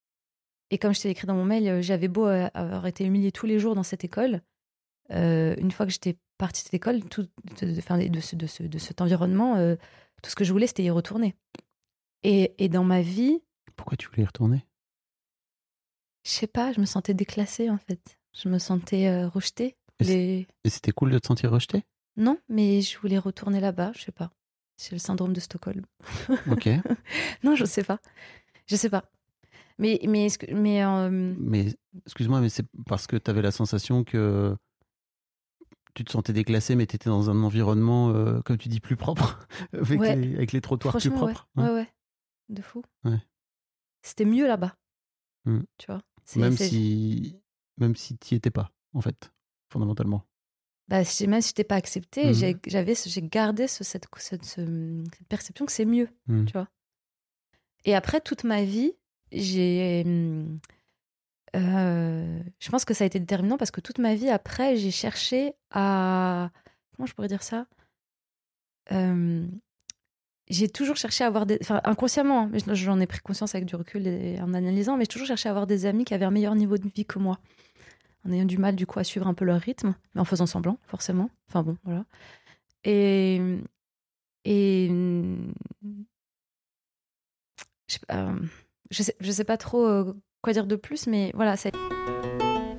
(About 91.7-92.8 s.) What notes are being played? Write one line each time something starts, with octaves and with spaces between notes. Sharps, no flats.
F#4
F#4
B2
B2
A4
A3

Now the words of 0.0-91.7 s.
Et comme je t'ai écrit dans mon mail, euh, j'avais beau avoir été humiliée tous les jours dans cette école. euh, une fois que j'étais partie de cette école, tout, de, de- enfin, de, ce, de, ce- de cet environnement, tout ce que je voulais, c'était y retourner. Et, et dans ma vie, Pourquoi tu voulais y retourner? je sais pas, je me sentais déclassée en fait. Je me sentais euh, rejetée. Et Les- c'était cool de te sentir rejeté Non, mais je voulais retourner là-bas, je sais pas. C'est le syndrome de Stockholm. Ok. Non, je sais pas. Je sais pas. Mais, mais, mais euh, mais excuse-moi, mais c'est parce que tu avais la sensation que tu te sentais déclassé, mais tu étais dans un environnement, euh, comme tu dis, plus propre, avec, Ouais. les, avec les trottoirs plus ouais. propres. ouais, ouais, de fou. Ouais. C'était mieux là-bas. Hmm. Tu vois. Même si, même si tu étais pas, en fait, fondamentalement. bah, si- même si j'étais pas acceptée, Mhm. j'ai- j'avais, ce- j'ai gardé ce- cette, cette, ce- cette perception que c'est mieux. Hmm. tu vois. Et après, toute ma vie, j'ai. hum, euh, je pense que ça a été déterminant parce que toute ma vie, après, j'ai cherché à. Comment je pourrais dire ça? Euh, J'ai toujours cherché à avoir des. Enfin, inconsciemment, hein, j'en ai pris conscience avec du recul et en analysant, mais j'ai toujours cherché à avoir des amis qui avaient un meilleur niveau de vie que moi. En ayant du mal, du coup, à suivre un peu leur rythme, mais en faisant semblant, forcément. Enfin bon, voilà. Et. Et je, euh, je sais, je sais pas trop euh, quoi dire de plus, mais voilà, ça a